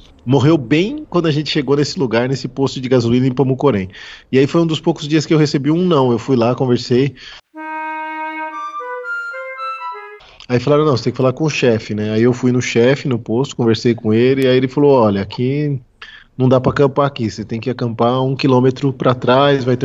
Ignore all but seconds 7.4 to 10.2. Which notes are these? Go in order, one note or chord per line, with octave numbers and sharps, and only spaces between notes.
D#4
D6
B4
F6
C5
E6
B5
G#4